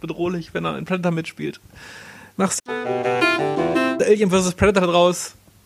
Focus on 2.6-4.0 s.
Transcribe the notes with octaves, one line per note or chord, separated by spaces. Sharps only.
B3 A4
B2 G4
B2 G4
E4 F4
D3 G4
E2 F4
C4 E4